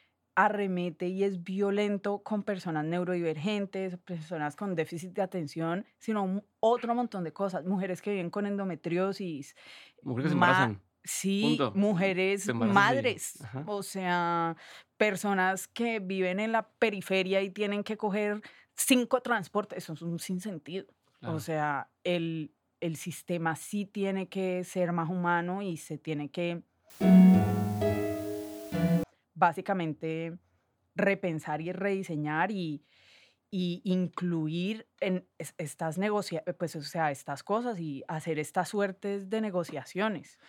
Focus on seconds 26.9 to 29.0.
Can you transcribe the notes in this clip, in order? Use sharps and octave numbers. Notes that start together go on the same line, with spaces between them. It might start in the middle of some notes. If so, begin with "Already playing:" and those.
F#3 G#3 A3 B3 E4 F#4
G#2
D#4 G#4 E5
E3 F3 D4